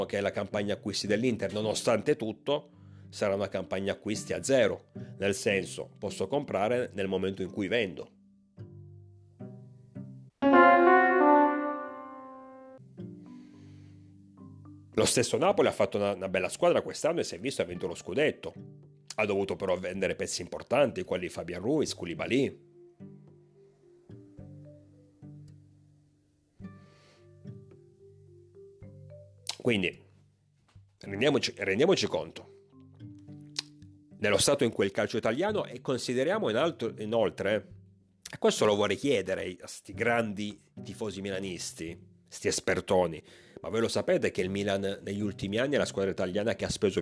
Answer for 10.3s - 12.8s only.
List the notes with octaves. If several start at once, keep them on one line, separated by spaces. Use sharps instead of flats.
C#4
C4 F4
F#4
D4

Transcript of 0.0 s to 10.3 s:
che la campagna acquisti dell'Inter, nonostante tutto, sarà una campagna acquisti a zero, nel senso posso comprare nel momento in cui vendo